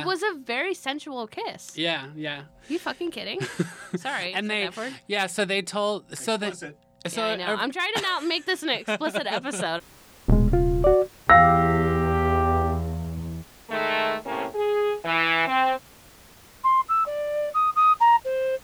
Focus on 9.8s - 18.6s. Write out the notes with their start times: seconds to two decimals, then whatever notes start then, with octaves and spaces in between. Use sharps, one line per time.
10.28 D#1 B2 G#3
10.52 C3 F4
10.84 F#4 D5
11.30 E2 G4 F5 E6 A#6
13.70 D#3 G#3 A3
14.25 A2 C3 A#3 C#4
14.54 G#4
15.04 E3
15.47 C4
16.64 C6
16.89 E6
17.06 D5
17.54 D#6
17.76 D#6
18.00 A#5
18.25 C5